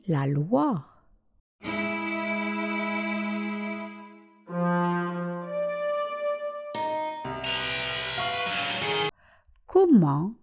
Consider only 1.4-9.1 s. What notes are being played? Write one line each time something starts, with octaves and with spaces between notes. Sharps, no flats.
G#3 E4
F3
D5
D#4
C2
B4 A#5
F5 C#6 C7
G2 F#3
D#3 G#4